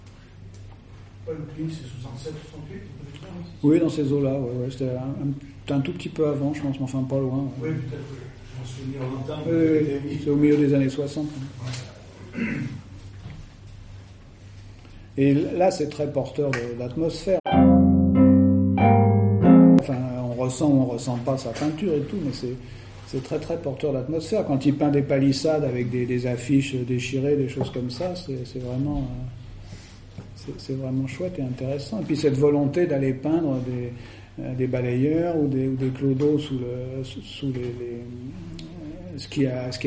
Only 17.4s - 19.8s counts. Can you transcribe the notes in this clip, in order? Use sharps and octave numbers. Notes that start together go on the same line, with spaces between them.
G5
F2 C#3 G3 C4 F5
G2 G3 C4
G#2 G3 A#3 G5
A#2 F3 G#3 C4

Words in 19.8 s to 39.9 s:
Enfin, on ressent ou on ressent pas sa peinture et tout, mais c'est c'est très très porteur d'atmosphère. Quand il peint des palissades avec des, des affiches déchirées, des choses comme ça, c'est c'est vraiment euh, c'est- vraiment chouette et intéressant. Et puis cette volonté d'aller peindre des, euh, balayeurs ou des, clodos sous, le, sous- les, euh, ce, qui a, ce qui